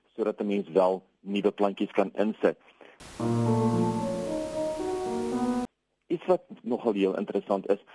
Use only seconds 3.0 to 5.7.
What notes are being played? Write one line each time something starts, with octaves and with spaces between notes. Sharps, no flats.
A#2
A3
F3
C#4
D#4
D#4
F#4
A#3
B3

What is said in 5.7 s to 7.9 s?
Iets wat nogal heel interessant is,